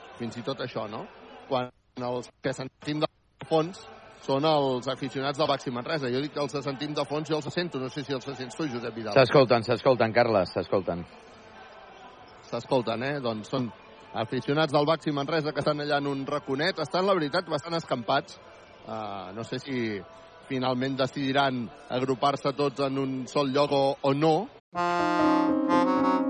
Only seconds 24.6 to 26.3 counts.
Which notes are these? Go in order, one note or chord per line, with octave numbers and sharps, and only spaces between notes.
F3 F4
D#4
D#4
C#4
C4
F3
C4
F#3
C#4
F#3